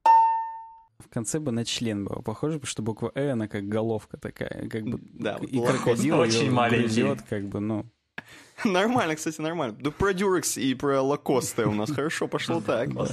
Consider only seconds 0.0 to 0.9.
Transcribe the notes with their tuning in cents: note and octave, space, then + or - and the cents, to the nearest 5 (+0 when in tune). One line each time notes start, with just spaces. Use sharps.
A5 +45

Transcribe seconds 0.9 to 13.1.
В конце бы на член было похоже, что буква «э», она как головка такая, как бы да, и крокодил очень маленький. как бы, ну... Нормально, кстати, нормально. Да про Дюрекс и про Лакосте у нас хорошо пошло так.